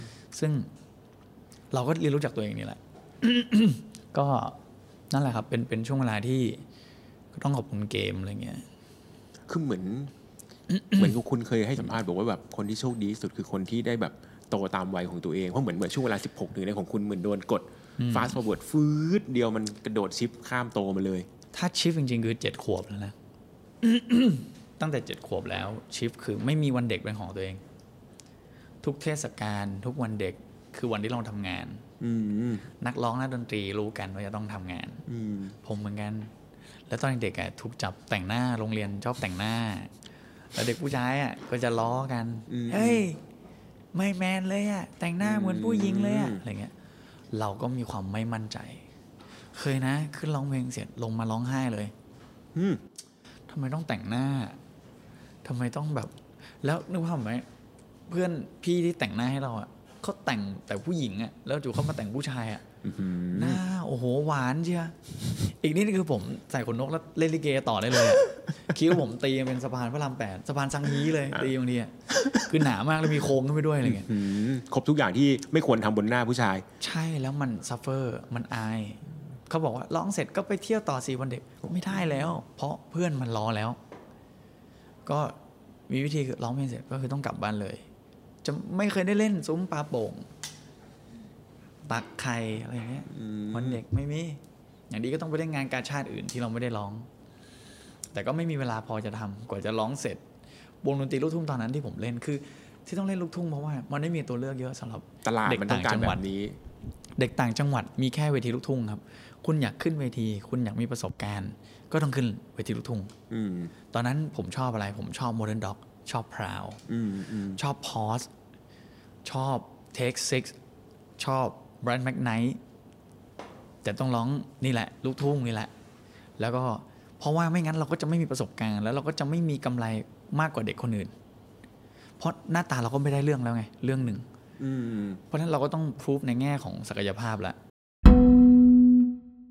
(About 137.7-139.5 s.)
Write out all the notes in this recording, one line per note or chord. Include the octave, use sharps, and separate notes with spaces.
B3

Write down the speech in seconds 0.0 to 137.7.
ซึ่งเราก็เรียนรู้จากตัวเองนี่แหละก็นั่นแหละครับ เป็นเป็นช่วงเวลาที่ก็ต้องขอบคุณเกมอะไรเงี้ยคือเหมือนเหมือนกับคุณเคยให้สัมภาษณ์บอกว่าแบบคนที่โชคดีที่สุดคือคนที่ได้แบบ โตตามวัยของตัวเองเพราะเหมือนเหมือนช่วงเวลา 16หนึ่งในของคุณเหมือนโดนกด fast forward ฟื ดเดียวมันกระโดดชิปข้ามโตมาเลยถ้าชิฟจริงๆ คือเจ็ดขวบแล้วนะตั้งแต่เจ็ดขวบแล้วชิฟคือไม่มีวันเด็กเป็นของตัวเองทุกเทศกาลทุกวันเด็กคือวันที่เราทำงานอืมนักร้องนักดนตรีรู้กันว่าจะต้องทำงานอืมผมเหมือนกันแล้วตอนเด็กๆอะถูกจับแต่งหน้าโรงเรียนชอบแต่งหน้าแล้วเด็กผู้ชายอะก็จะล้อกันอืมเฮ้ยไม่แมนเลยอะแต่งหน้าเหมือนผู้หญิงเลยอะอืมอะไรเงี้ยเราก็มีความไม่มั่นใจเคยนะ ขึ้นร้องเพลงเสร็จลงมาร้องไห้เลยอืมทำไมต้องแต่งหน้าทำไมต้องแบบแล้วนึกภาพไหมเพื่อนพี่ที่แต่งหน้าให้เราอะเขาแต่งแต่ผู้หญิงอะแล้วจู่เขามาแต่งผู้ชายอะอื้อหือหน้าโอ้โหหวานเชียอีกนิดนึงคือผมใส่ขนนกแล้วเล่นลิเกต่อได้เลยอะคิ้วผมตีเป็นสะพานพระรามแปดสะพานซังฮี้เลยตีบางทีอะคือหนามากแล้วมีโค้งขึ้นไปด้วยอะไรเงี้ยอื มครบทุกอย่างที่ไม่ควรทำบนหน้าผู้ชาย ใช่แล้วมัน suffer มันอาย เขาบอกว่าร้องเสร็จก็ไปเที่ยวต่อสี่วันเด็กไม่ได้แล้ว เพราะเพื่อนมันรอแล้วก็มีวิธีคือร้องเพลงเสร็จก็คือต้องกลับบ้านเลยจะไม่เคยได้เล่นซุ้มปลาโป่งตักไข่อะไรเงี้ยอืมวันเด็กไม่มีอย่างดีก็ต้องไปเล่นงานการชาติอื่นที่เราไม่ได้ร้องแต่ก็ไม่มีเวลาพอจะทำกว่าจะร้องเสร็จวงดนตรีลูกทุ่งตอนนั้นที่ผมเล่นคือที่ต้องเล่นลูกทุ่งเพราะว่า มันไม่มีตัวเลือกเยอะสำหรับตลาดเด็กมันต้อต่างงการจังแบหวัดบนี้เด็กต่างจังหวัดมีแค่เวทีลูกทุ่งครับคุณอยากขึ้นเวที คุณอยากมีประสบการณ์ก็ต้องขึ้นเวทีลูกทุ่งอืมตอนนั้นผมชอบอะไร ผมชอบโมเดิร์นด็อก ชอบ Proud อืมอืมชอบ Pause ชอบเทคซิกชอบ b บรนด์แม k ไน t แต่ต้องร้องนี่แหละ ลูกทุ่งนี่แหละแล้วก็เพราะว่าไม่งั้นเราก็จะไม่มีประสบการณ์ แล้วเราก็จะไม่มีกำไรมากกว่าเด็กคนอื่นเพราะหน้าตาเราก็ไม่ได้เรื่องแล้วไง เรื่องหนึ่งอืมเพราะฉะนั้นเราก็ต้องพิสูจน์ในแง่ของศักยภาพละ